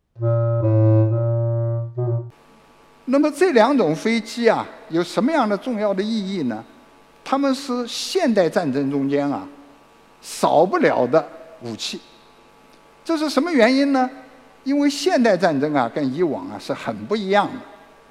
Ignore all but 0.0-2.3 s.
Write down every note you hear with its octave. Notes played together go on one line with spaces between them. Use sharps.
A#2
A2
A#2
B2
A#2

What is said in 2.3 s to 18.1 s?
那么这两种飞机啊，有什么样的重要的意义呢？它们是现代战争中间啊少不了的武器。这是什么原因呢？因为现代战争啊跟以往啊是很不一样的。